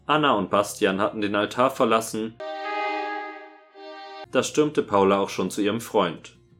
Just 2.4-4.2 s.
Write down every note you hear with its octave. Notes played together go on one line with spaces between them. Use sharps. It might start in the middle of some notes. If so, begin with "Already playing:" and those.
Already playing: D#4 G4
G#4
D#4 G4